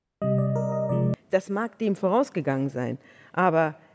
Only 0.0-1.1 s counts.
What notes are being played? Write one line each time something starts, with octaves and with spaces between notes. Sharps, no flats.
C3 G3 D#5
D5
A#4
D#5
C3 F3 G#3 D5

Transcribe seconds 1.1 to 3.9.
Das mag dem vorausgegangen sein, aber